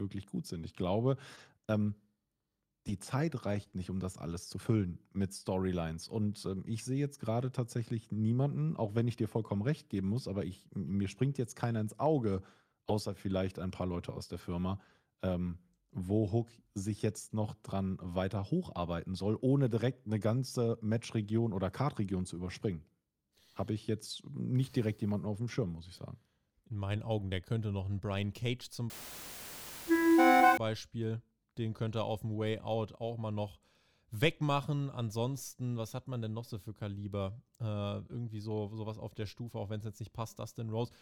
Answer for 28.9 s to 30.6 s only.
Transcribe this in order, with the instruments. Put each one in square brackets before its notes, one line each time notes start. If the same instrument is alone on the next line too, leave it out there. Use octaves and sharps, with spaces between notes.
[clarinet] E4
[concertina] C4 F#5
[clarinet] E4
[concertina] C5 [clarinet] F#5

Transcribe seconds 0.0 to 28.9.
wirklich gut sind. Ich glaube, ähm, die Zeit reicht nicht, um das alles zu füllen mit Storylines. Und ähm, ich sehe jetzt gerade tatsächlich niemanden, auch wenn ich dir vollkommen recht geben muss, aber ich, mir springt jetzt keiner ins Auge, außer vielleicht ein paar Leute aus der Firma, ähm, wo Hook sich jetzt noch dran weiter hocharbeiten soll, ohne direkt eine ganze Matchregion oder Kartregion zu überspringen. Habe ich jetzt nicht direkt jemanden auf dem Schirm, muss ich sagen. In meinen Augen, der könnte noch einen Brian Cage zum